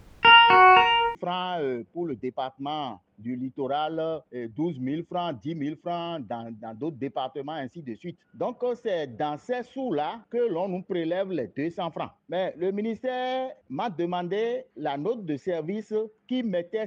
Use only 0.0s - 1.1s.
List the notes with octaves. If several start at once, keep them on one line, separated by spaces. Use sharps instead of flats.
A#4
F#4
A#4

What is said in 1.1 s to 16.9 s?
francs euh, pour le département du littoral, 12 000 francs, 10 000 francs dans, d'autres départements, ainsi de suite. Donc, c'est dans ces sous-là que l'on nous prélève les 200 francs. Mais le ministère m'a demandé la note de service qui mettait